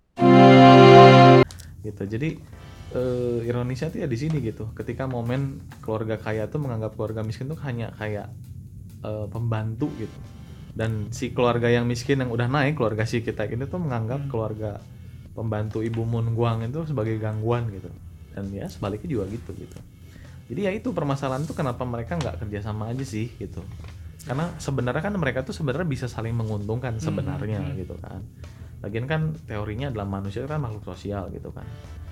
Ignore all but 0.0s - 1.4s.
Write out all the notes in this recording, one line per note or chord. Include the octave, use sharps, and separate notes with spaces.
C3 G3 C4 F4